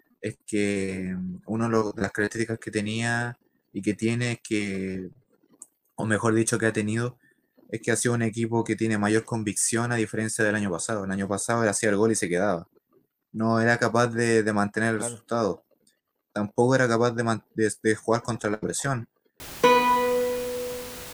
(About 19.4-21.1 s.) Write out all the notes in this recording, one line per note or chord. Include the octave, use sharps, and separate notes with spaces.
B3 B4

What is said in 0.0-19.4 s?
es que una de las características que tenía y que tiene es que, o mejor dicho, que ha tenido, es que ha sido un equipo que tiene mayor convicción a diferencia del año pasado. El año pasado hacía el gol y se quedaba. No era capaz de, mantener el resultado. Tampoco era capaz de, jugar contra la presión.